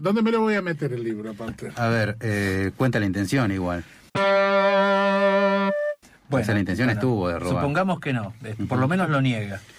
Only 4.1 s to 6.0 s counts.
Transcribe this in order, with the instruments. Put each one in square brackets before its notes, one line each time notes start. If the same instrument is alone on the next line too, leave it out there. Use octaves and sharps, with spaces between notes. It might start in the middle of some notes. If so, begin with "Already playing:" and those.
[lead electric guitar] G3 [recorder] D5